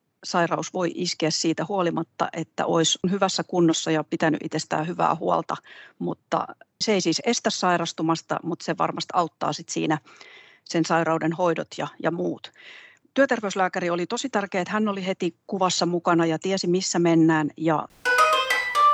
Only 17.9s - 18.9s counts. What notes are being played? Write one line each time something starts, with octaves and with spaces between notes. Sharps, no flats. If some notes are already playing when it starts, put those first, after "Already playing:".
B4
D#5
C5
B5
D5